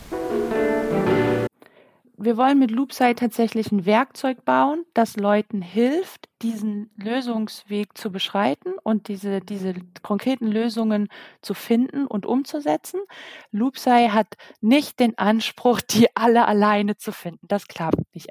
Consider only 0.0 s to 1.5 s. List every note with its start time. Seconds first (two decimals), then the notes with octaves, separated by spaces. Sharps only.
0.12 E4 F#4 B4
0.30 A#3 F4 G#4
0.51 A3 D4
0.91 E3 G3 G4
1.06 A#2 A#3 B3 D4 F#4 G4